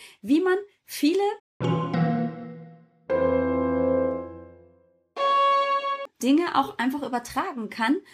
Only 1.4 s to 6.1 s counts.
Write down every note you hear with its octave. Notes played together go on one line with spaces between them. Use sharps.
B2 E3 C#4 F4
E3 A#3
F2 E3 C5
C#5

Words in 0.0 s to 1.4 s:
wie man viele